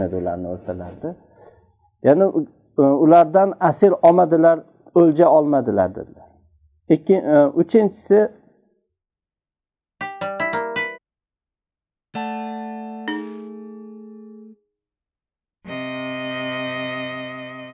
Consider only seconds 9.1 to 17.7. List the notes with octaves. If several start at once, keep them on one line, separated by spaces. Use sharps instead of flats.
G4
G3
E4
A#3
B4
A3 D5 F#5 A5
D#4 G#4
C3 D#5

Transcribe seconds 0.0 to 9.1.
edi ularni o'rtalarida. Ya'ni ulardan asir olmadilar o'lja olmadilar dedilar. Ikki e, uchinchisi